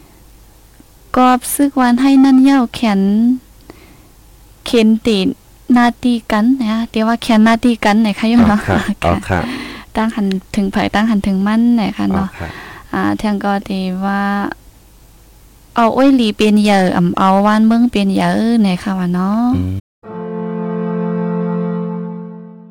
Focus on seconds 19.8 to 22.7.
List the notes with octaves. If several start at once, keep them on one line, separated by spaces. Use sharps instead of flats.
F3 A3